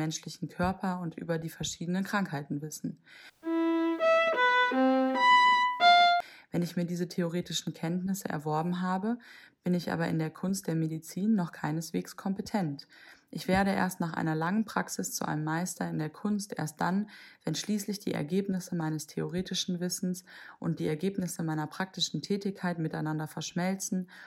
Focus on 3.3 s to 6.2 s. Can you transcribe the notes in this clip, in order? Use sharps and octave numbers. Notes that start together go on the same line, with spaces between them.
E4
E5
B4
C4
B5
F5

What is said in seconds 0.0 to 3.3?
menschlichen Körper und über die verschiedenen Krankheiten wissen.